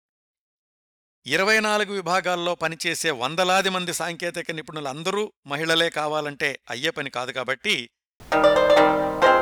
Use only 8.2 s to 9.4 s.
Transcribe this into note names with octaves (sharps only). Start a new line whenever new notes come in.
D#3 G3
D5
C5
D5
D#3 G3 C4
F3 G#3 C4 C5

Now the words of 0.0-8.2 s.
ఇరవై నాలుగు విభాగాల్లో పనిచేసే వందలాది మంది సాంకేతిక నిపుణులందరూ మహిళలే కావాలంటే అయ్యే పని కాదు కాబట్టి